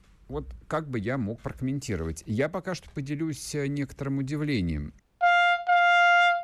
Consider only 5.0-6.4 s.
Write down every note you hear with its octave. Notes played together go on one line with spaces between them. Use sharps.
F5
F5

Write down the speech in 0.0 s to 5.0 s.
вот как бы я мог прокомментировать? Я пока что поделюсь э, некоторым удивлением.